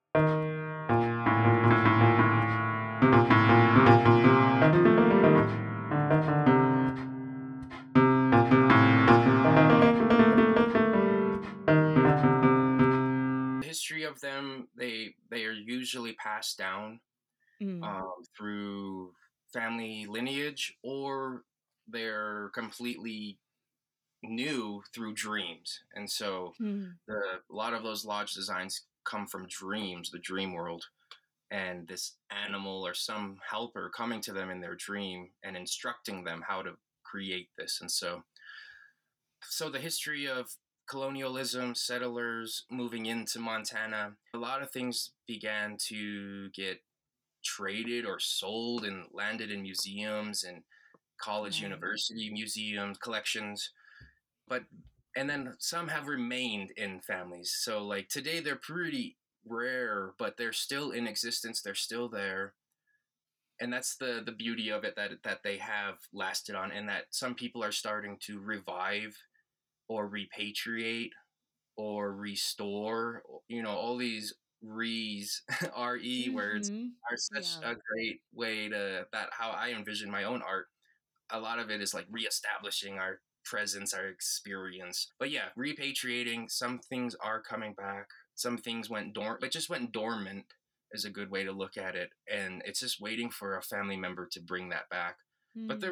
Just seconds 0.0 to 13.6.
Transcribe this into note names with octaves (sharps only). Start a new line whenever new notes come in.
D#3
A#2
A2
A#2
A#2
A2
A2
A#2
A2
C3
A#2
A2
A#2
C3
A#2
A#2
C3
D#3
F3
A3
A#3
G3
D#3
A2
D3
D#3
D3
C3
C3
A#2
C3
A2
A#2
C3
D#3
D#3
A#3
A#3
A3
A#3
A3
A#3
A3
A#3
A3
G3
D#3
C3
D3
C3
C3
C3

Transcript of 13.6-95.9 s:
history of them they they are usually passed down Mm. um, through family lineage or they're completely new through dreams and so Mm. the a lot of those lodge designs come from dreams the dream world and this animal or some helper coming to them in their dream and instructing them how to create this and so so the history of colonialism settlers moving into montana a lot of things began to get traded or sold and landed in museums and college Right. university museums collections but and then some have remained in families so like today they're pretty rare but they're still in existence they're still there and that's the the beauty of it that that they have lasted on and that some people are starting to revive or repatriate or restore you know all these re's re words Mhm. are such Yeah. a great way to that how I envision my own art. A lot of it is like reestablishing our presence, our experience. But yeah, repatriating. Some things are coming back. Some things went dormant. It just went dormant is a good way to look at it, and it's just waiting for a family member to bring that back. But they're